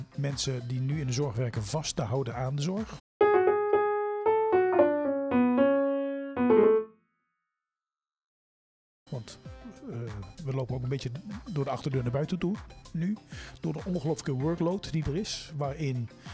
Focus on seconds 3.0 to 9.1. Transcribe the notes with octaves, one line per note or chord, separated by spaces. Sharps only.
G#4
F#4
G#4
G#4
A4
F#4
F4
D4
C#4
B3
C#4
B3
A3
G#3
A3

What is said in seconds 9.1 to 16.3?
Want we lopen ook een beetje door de achterdeur naar buiten toe nu. Door de ongelooflijke workload die er is, waarin